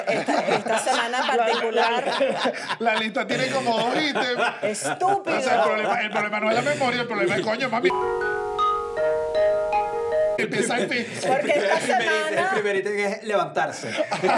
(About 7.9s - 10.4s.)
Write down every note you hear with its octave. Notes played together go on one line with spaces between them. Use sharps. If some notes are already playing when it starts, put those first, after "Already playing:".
Already playing: F#4 G#4 B5
A#4
G#4 F#6
D#6
A#4 D#5
G#4 D#5
G#4 G#5
A#4
D#5